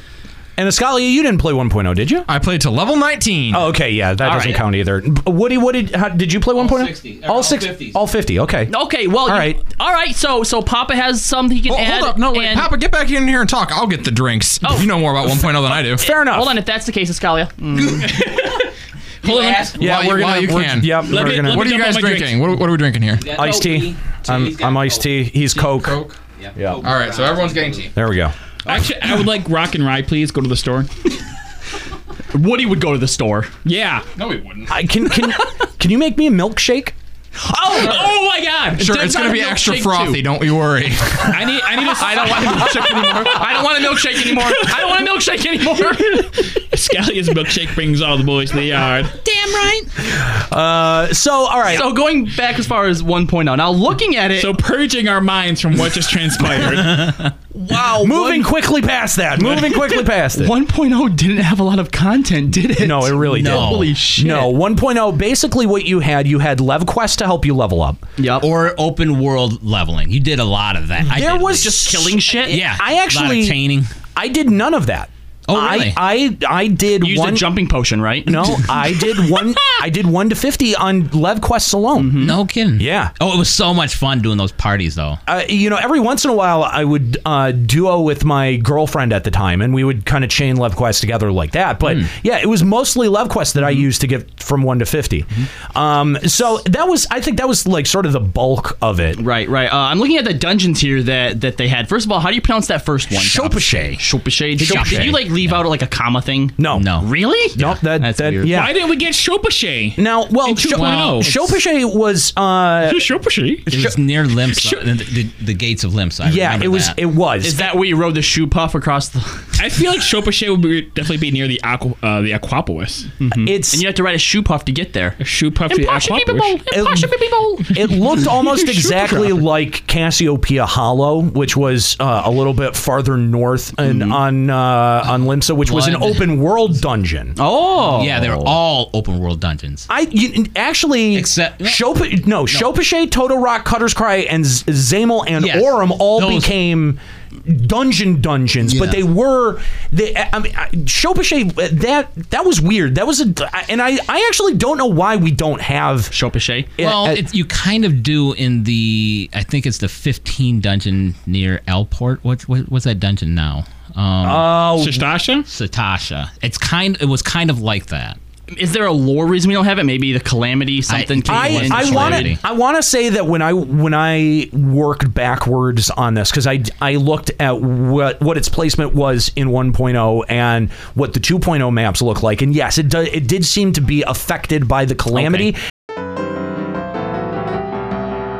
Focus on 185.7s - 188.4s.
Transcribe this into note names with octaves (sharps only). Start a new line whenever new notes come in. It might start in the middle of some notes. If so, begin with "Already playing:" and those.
A4
F#2 B4
D#3 G3 C5
F#2
D#3 G3
B1 C5
A2 E3 B3 A4
B1 F#4
A2 E3 B3 G4
F#4
C2 G4
B2 G3
C2
B2 G3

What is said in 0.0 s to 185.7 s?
And Escalia, you didn't play 1.0, did you? I played to level 19. Oh, okay, yeah, that All doesn't right. count either. Woody, what did how, did you play 1.0? 60, all all six, 50s. all 50. Okay. Okay, well, all right, you, all right. So, so Papa has something he can Oh, add. hold up. No, wait. and- Papa, get back in here and talk. I'll get the drinks. Oh. You know more about 1.0 than I do. Fair enough. Hold on, if that's the case, Escalia. Mm. Hold on. Yeah, While we're you- gonna. while you we're- can. Yep, Let we're me- gonna. let What are you dump guys all my drinking? What, what are we drinking here? Iced tea. Coke, I'm, I'm iced tea. He's Coke. Coke. Yeah. Yeah. Coke. All right, so everyone's getting tea. There we go. Actually, I would like rock and rye, please. Go to the store. Woody would go to the store. Yeah. No, he wouldn't. I can can can you make me a milkshake? Oh, Oh my God! Sure, There's it's going not to a be extra milkshake, frothy. too. Don't you worry. I need. I need a. I don't want a milkshake anymore. I don't want a milkshake anymore. I don't want a milkshake anymore. Scallia's milkshake brings all the boys to the yard. Damn right. Uh, so all right. So going back as far as 1.0. Now looking at it. So purging our minds from what just transpired. wow. moving quickly past that. Moving quickly past it. 1.0 didn't have a lot of content, did it? No, it really no. didn't. Holy shit. No, 1.0. Basically, what you had, you had Levequest to help you level up. Yep. Or open world leveling. You did a lot of that. I There did. was just killing shit. yeah. I a lot actually- of chaining. I did none of that. Oh, really? I I, I did You used one a jumping potion, right? No, I did one. I did one to fifty on Levequests alone. No kidding. Yeah. Oh, it was so much fun doing those parties though. Uh, you know, every once in a while, I would uh, duo with my girlfriend at the time, and we would kind of chain levequests together like that. But yeah, it was mostly levequests that I used to get from one to 50. Um, so that was, I think that was like sort of the bulk of it. Right, right. Uh, I'm looking at the dungeons here that that they had. First of all, how do you pronounce that first one? Shposhae. Shposhae. Did, did you like leave out like a comma thing? No, no, really? No, that, That's that weird. yeah. Why didn't we get Shposhae? Now, well, In Cho- 2.0. Shposhae was uh, Shposhae. It was near Limsa, the, the, the gates of Limsa. I yeah, remember it was. that. It was. Is that where you rode the shoe puff across the? I feel like Shposhae would be, definitely be near the aqua, uh, the Aquapolis. It's and you have to ride a shoe puff to get there. A shoe puff to the Aquapolis. Impossible people. It looked almost exactly like Cassiopeia Hollow, which was uh, a little bit farther north and on uh, on Limsa, which was an open world dungeon. Oh, yeah, they're all open world dungeons. I you, actually Except- Shop- no, Shposhae, Toto Rock, Cutter's Cry, and Z- Dzemael and Yes. Aurum all Those- became dungeon dungeons, but they were they. I mean, I- that that was weird. That was a, and I I actually don't know why we don't have Shposhae. Well, uh, it, you kind of do in the. I think it's the 15 dungeon near Aleport. What, what what's that dungeon now? Um, Oh, Sastasha? Satasha. It's kind. It was kind of like that. Is there a lore reason we don't have it? Maybe the calamity something. came I, in I want to I want to say that when I when I worked backwards on this because I I looked at what what its placement was in 1.0 and what the 2.0 maps look like and yes it do, it did seem to be affected by the calamity